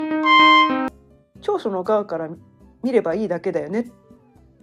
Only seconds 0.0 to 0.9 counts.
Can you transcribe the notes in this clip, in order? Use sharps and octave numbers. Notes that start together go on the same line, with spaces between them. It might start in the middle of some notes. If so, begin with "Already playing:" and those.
Already playing: D#4
D#4
C6
D#4
C4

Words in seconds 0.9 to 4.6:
長所の側から見ればいいだけだよねっ